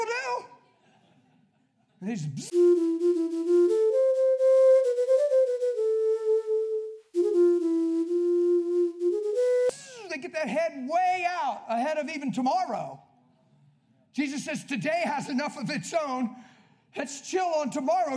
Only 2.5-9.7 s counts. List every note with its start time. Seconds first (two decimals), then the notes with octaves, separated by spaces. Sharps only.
2.53 F4
2.76 E4
3.00 F4
3.15 E4
3.31 E4
3.46 F4
3.69 A4
3.92 C5
4.15 C5
4.38 C5
4.84 B4
4.96 B4
5.07 C5
5.18 D5
5.30 C5
5.46 B4
5.60 B4
5.76 A4
7.15 F4
7.23 G#4
7.33 F4
7.60 E4
8.07 F4
9.00 F4
9.12 G#4
9.23 G#4
9.35 B4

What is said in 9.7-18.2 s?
they get that head way out ahead of even tomorrow. Jesus says today has enough of its own. Let's chill on tomorrow.